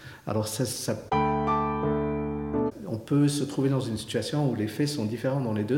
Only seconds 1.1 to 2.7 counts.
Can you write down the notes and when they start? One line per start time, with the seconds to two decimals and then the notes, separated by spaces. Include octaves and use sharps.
1.11 D2 D3 A3 G5 B5
1.47 A5 D6
1.83 D2 D3 A3
2.54 B2 A3 D4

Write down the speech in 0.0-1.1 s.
Alors ça,